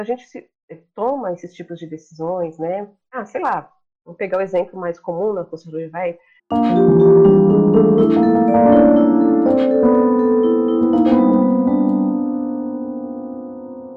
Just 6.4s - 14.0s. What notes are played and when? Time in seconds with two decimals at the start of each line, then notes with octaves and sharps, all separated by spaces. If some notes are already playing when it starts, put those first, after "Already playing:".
6.51 A#3 D4
6.70 F3
6.76 G4
6.88 E3
7.00 G4
7.24 G3 D4
7.49 G#3 D4
7.74 A3 D4
7.98 A3 E4
8.16 A#3
8.23 A4
8.35 A#3
8.48 D5
8.54 A#3
8.65 D4
8.72 C#4 E4
8.96 E4
9.21 A4
9.46 C4 D5
9.71 A4
9.83 B3
9.95 A4
10.19 A4
10.44 E4
10.68 E4
10.81 B3
10.93 A#3 D#4
11.06 C4
11.11 B3
11.18 G3
11.30 C4
11.43 G3
11.67 G3 D4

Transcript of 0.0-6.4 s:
a gente se, toma esses tipos de decisões, né? Ah, sei lá, vamos pegar o exemplo mais comum na vai vai